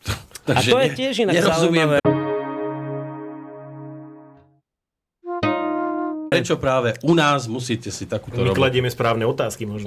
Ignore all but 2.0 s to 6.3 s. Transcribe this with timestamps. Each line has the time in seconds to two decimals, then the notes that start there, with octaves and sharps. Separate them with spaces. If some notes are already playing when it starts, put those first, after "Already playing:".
2.05 C#3 D#4
5.24 F4
5.43 D#4 F4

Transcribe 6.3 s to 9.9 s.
prečo práve u nás musíte si takúto My kladieme správne otázky možno.